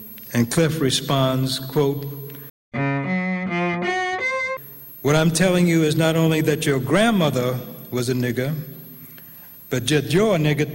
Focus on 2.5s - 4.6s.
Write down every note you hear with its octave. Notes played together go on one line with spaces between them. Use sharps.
C#3
F#3
F3
F#4
C5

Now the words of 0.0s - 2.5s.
And Cliff responds, quote,